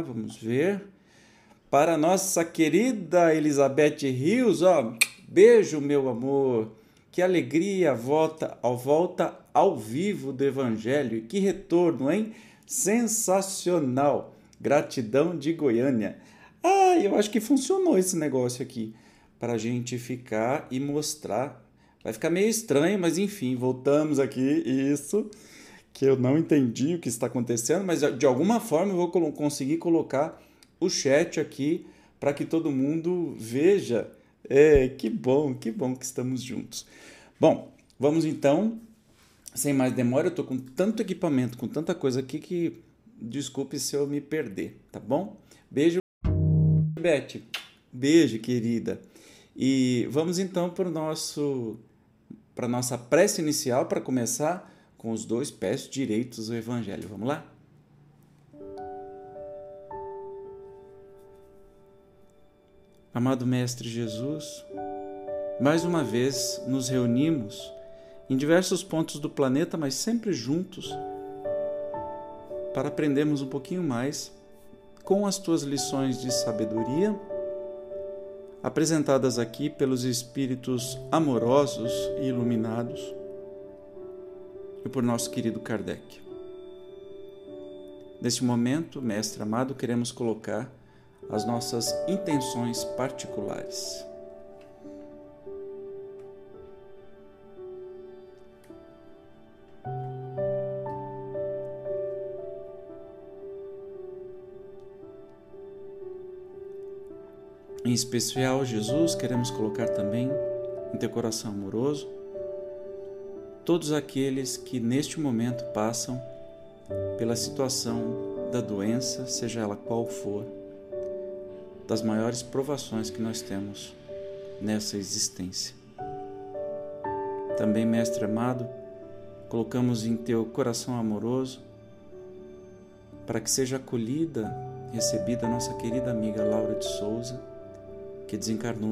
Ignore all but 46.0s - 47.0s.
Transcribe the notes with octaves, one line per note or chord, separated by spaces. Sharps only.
F#2 D#3